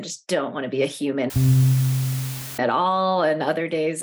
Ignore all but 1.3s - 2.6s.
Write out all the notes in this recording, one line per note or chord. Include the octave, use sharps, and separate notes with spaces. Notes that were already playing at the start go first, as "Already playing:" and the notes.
C3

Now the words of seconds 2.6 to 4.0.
at all. And other days